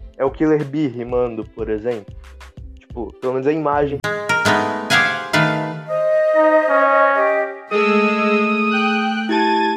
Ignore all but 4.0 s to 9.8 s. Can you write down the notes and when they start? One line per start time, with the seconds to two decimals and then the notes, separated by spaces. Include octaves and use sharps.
4.04 G#3
4.29 A#4
4.45 G#3 A3 B3 D#4
4.90 G4 G#4 C5 F5 F#5 G#5
5.33 D#3 A3 B4 F5
5.88 C5 D#5
6.36 D#4
6.69 C#4
7.14 G4 D#5
7.71 G#3 A3 G#4 A4 D#6 E6
8.71 G5 F#6
9.29 E4 G4 A5 G#6 A6 D#7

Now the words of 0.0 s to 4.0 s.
é o Killer Bee rimando, por exemplo. Tipo, pelo menos a imagem uhum.